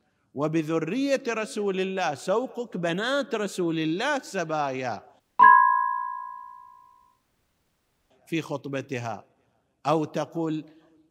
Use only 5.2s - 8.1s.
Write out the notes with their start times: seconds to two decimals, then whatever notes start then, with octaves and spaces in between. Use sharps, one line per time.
5.39 B5 C6 G#6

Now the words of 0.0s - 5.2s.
وبذرية رسول الله سوقك بنات رسول الله سبايا